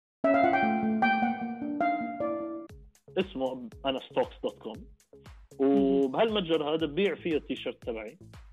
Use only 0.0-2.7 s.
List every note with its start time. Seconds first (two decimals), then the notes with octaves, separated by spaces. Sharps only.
0.24 C#4 E5
0.34 F5
0.44 F4 F#5
0.53 G5
0.63 A3
0.83 A3
1.02 A#3 G5
1.22 A#3 F#5
1.42 A#3
1.62 D4
1.81 D#4 F5
2.01 A#3
2.20 E4 D5
2.40 E4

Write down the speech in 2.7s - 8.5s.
اسمه AnasTalks dot com وبهالمتجر هذا ببيع فيه التيشيرت تبعي